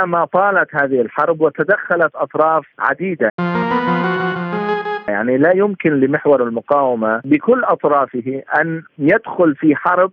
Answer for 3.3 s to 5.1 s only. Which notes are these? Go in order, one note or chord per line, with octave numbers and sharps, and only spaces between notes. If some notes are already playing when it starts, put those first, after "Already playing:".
F3
A#3
B3
F3
F#4
F3
F3
G#3
G#4
G#4